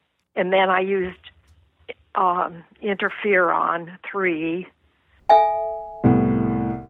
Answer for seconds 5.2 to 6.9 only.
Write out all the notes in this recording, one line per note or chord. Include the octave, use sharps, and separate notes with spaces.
A4 E5 G#5
C2 A2 B3